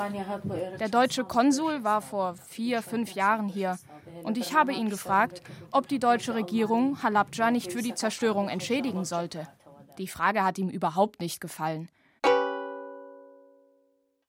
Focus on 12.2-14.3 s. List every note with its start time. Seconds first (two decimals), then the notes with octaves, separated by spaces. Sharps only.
12.24 C#4 G4 B4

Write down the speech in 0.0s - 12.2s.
Der deutsche Konsul war vor vier, fünf Jahren hier und ich habe ihn gefragt, ob die deutsche Regierung Halabja nicht für die Zerstörung entschädigen sollte. Die Frage hat ihm überhaupt nicht gefallen.